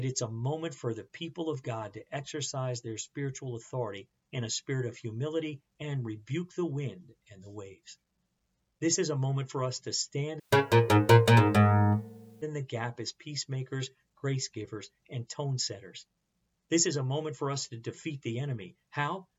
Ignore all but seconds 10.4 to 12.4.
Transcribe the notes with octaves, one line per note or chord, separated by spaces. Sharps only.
C#3
A#2
G#2
A#2
A#2
G#2
G#2